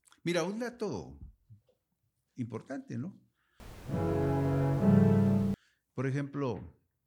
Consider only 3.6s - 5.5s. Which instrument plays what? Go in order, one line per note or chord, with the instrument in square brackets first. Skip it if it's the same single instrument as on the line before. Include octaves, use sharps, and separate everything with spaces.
[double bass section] F#1 C#3 E3
G#2 C#3 F3 G3 A3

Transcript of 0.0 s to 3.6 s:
Mira, un dato importante, ¿no?